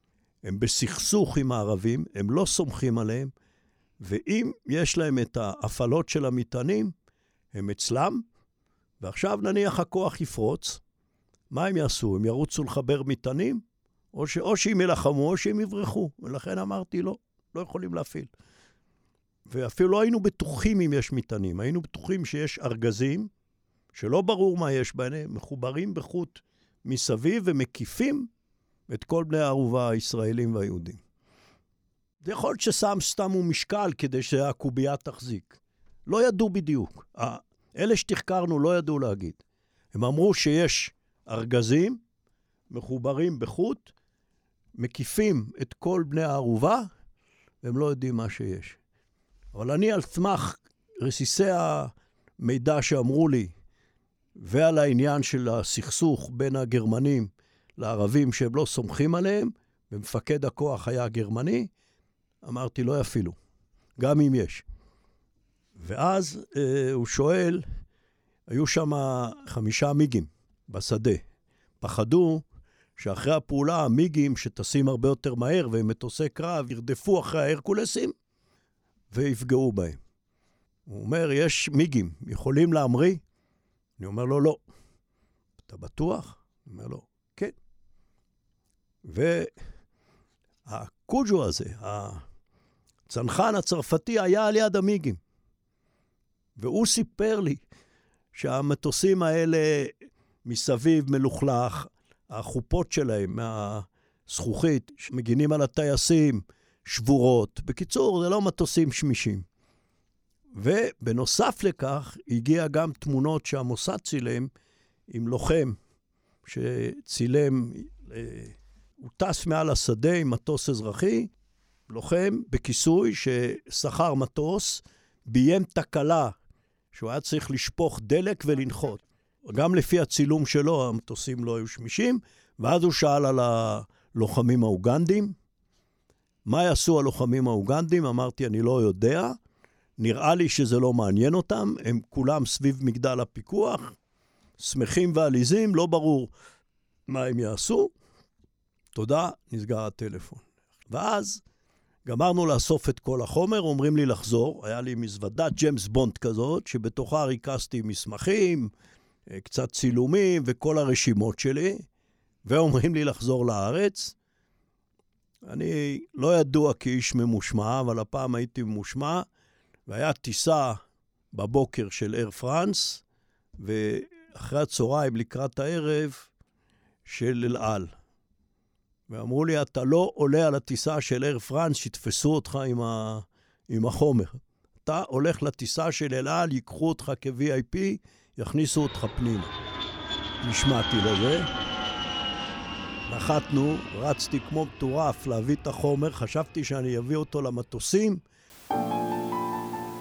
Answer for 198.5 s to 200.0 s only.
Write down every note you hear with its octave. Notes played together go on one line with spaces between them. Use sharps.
A#2 F3 A3 D4 G5
G#5
A5
B5
A5
A5